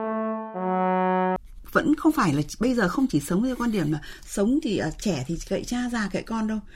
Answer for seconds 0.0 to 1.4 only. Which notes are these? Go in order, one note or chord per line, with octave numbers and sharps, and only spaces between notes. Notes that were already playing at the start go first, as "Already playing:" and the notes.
Already playing: A3
F#3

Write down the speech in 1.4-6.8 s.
vẫn không phải là bây giờ không chỉ sống theo quan điểm là sống thì uh, trẻ thì cậy cha già cậy con đâu.